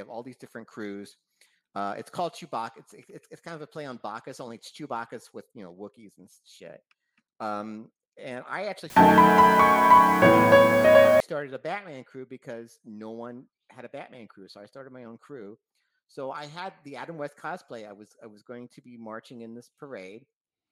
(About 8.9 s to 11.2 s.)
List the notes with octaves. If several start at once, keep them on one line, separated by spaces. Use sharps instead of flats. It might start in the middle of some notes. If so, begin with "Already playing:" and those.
F#2 D#3 A3 A5
B5
B5
C#6
B5
A2 E3 B3 C#5
C#5
D#5
C#5
D#5